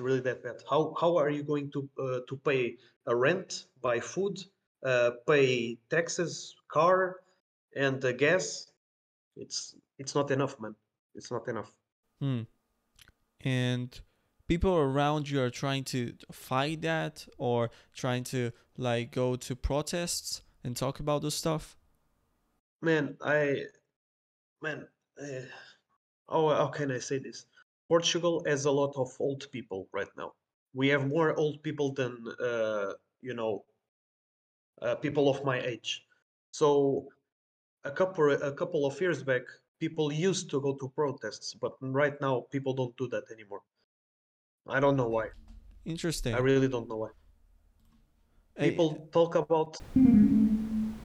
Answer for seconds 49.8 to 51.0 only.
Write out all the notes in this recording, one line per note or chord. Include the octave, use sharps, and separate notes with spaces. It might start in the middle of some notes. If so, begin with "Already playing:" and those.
C4
A#3
G#3
C#4
A3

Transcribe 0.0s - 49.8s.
really that bad how how are you going to uh, to pay a rent buy food uh, pay taxes car and uh, gas it's it's not enough man it's not enough Hmm. And people around you are trying to fight that or trying to like go to protests and talk about this stuff. man i man uh, oh how can i say this? Portugal has a lot of old people right now. We have more old people than uh, you know uh, people of my age. So a couple a couple of years back people used to go to protests but right now people don't do that anymore i don't know why Interesting. i really don't know why Hey, people talk about